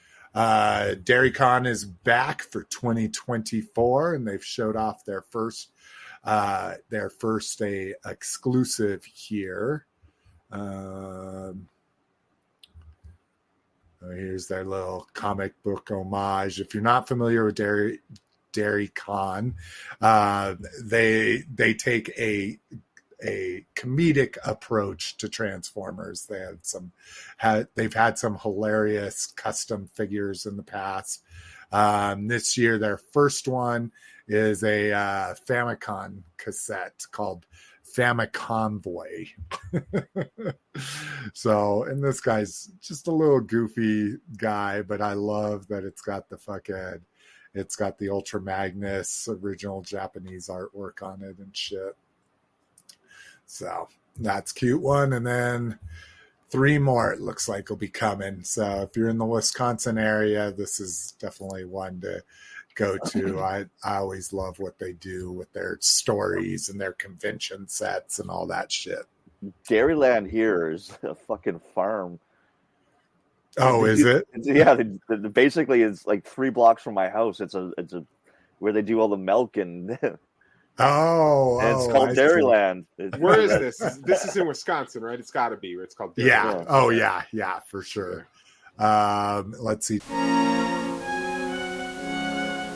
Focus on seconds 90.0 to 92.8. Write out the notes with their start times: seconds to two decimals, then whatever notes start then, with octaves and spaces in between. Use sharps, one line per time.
90.11 F3 A#3 C#4 A#5
91.04 F#3 C4 G#5
91.49 F#5
91.95 F3 G#3 C#4 F#5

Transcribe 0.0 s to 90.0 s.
Uh, Dairy Con is back for 2024, and they've showed off their first uh, their first a exclusive here. Um, oh, here's their little comic book homage. If you're not familiar with Dairy Dairy Con, uh, they they take a a comedic approach to Transformers. They had some, had, they've had some hilarious custom figures in the past. Um, this year, their first one is a uh, Famicom cassette called Famiconvoy. so, and this guy's just a little goofy guy, but I love that it's got the fuckhead. It's got the Ultra Magnus original Japanese artwork on it and shit. So that's cute one. And then three more it looks like will be coming. So if you're in the Wisconsin area, this is definitely one to go to. I, I always love what they do with their stories and their convention sets and all that shit. Dairyland here is a fucking farm. Oh, is it? Yeah, the, the, basically it's like three blocks from my house. It's a it's a where they do all the milk and, and Oh, it's oh, called I. Dairyland. It's- Where is this? This is in Wisconsin, right? It's got to be. It's called. Dairy Yeah. Land. Oh, yeah. Yeah, for sure. Um, let's see.